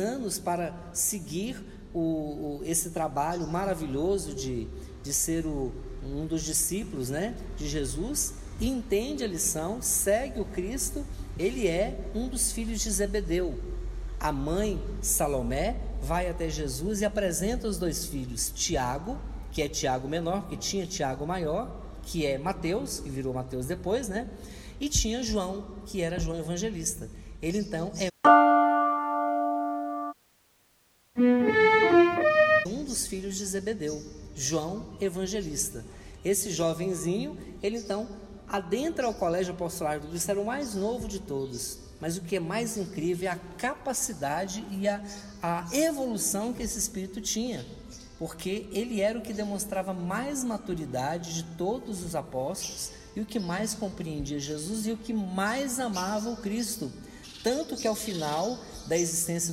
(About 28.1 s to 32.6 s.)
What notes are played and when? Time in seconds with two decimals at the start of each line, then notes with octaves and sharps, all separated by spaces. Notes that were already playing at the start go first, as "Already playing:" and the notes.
28.24 D4 F5
31.18 B3
31.49 A4
31.91 F4
32.20 D#5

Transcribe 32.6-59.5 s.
um dos filhos de Zebedeu, João Evangelista. Esse jovenzinho, ele então adentra ao colégio apostolar do Cristo, era o mais novo de todos. Mas o que é mais incrível é a capacidade e a, a evolução que esse espírito tinha, porque ele era o que demonstrava mais maturidade de todos os apóstolos e o que mais compreendia Jesus e o que mais amava o Cristo. Tanto que ao final da existência